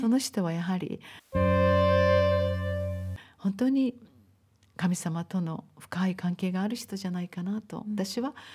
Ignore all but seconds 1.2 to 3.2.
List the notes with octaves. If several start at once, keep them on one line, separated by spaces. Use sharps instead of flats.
F#2 C5 D5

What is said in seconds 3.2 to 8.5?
本当に神様との深い関係がある人じゃないかなと、うん、私は